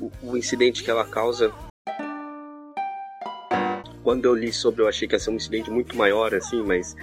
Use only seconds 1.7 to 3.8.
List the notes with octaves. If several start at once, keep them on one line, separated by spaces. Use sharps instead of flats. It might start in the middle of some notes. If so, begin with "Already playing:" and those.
E5 G5
D4 D5
G5
F5 B5
G2 A#2 C#5 D5 F#5